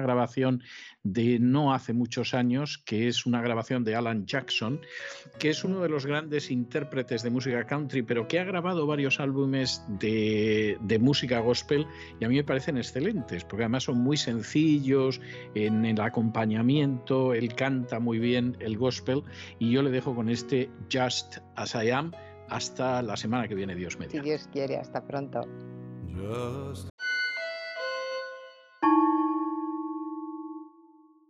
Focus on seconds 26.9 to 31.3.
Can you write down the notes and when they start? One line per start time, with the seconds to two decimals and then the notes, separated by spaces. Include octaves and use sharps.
27.01 F#6 C7
27.39 E5
27.75 C5 F#6
28.83 D#4 E4 A5 C#6